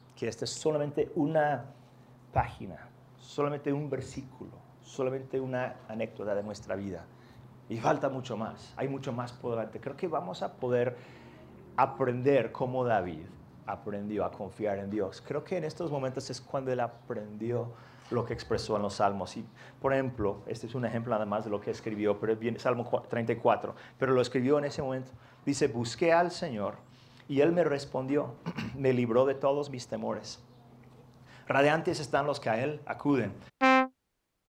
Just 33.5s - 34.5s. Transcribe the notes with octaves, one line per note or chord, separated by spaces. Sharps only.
C4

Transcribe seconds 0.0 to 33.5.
que esta es solamente una página, solamente un versículo, solamente una anécdota de nuestra vida. Y falta mucho más, hay mucho más por delante. Creo que vamos a poder aprender como David aprendió a confiar en Dios. Creo que en estos momentos es cuando él aprendió lo que expresó en los salmos. Y, por ejemplo, este es un ejemplo nada más de lo que escribió, pero es Salmo 34, pero lo escribió en ese momento. Dice, busqué al Señor y Él me respondió, me libró de todos mis temores. Radiantes están los que a él acuden.